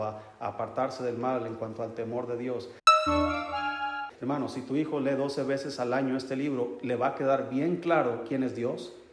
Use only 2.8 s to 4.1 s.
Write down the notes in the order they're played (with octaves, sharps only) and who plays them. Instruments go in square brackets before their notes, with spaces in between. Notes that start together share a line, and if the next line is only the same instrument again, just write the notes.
[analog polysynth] D#5 [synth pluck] E6
[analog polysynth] E2 D4 C#6
F5 D6
G#5 F6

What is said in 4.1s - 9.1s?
Hermano, si tu hijo lee 12 veces al año este libro, le va a quedar bien claro quién es Dios